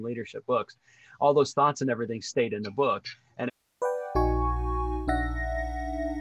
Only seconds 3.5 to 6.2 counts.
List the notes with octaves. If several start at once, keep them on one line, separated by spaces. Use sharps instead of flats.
B4 D5 F#5 G5
A#1 D#4 F#4 G#5 C#6
A#1 D4 D#4 E5 F#5 A#6